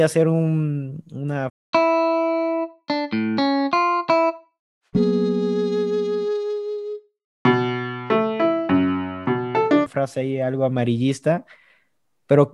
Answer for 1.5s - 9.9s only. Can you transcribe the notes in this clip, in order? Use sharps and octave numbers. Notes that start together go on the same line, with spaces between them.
E4
D4
A2
C#4
F4
E4
F#3 A#3 B3 G#4
B2
A3
E4
F#2
B2
A4
D4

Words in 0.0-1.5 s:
a hacer una